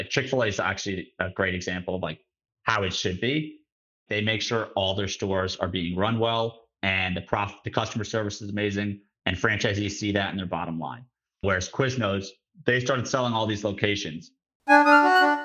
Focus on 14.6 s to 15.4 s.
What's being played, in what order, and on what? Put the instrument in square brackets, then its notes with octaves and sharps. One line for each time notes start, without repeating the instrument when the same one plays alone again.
[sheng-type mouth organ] D4 G#5
D4 D#6
F6
F#4
F#6
D4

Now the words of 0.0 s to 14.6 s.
Like Chick Fil A is actually a great example of like how it should be. They make sure all their stores are being run well and the prof the customer service is amazing and franchisees see that in their bottom line. Whereas quiznos they started selling all these locations.